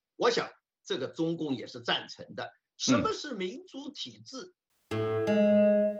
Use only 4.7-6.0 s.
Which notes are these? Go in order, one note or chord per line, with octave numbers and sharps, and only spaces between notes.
A2
G#3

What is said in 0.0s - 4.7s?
我想这个中共也是赞成的。什么是民主体制？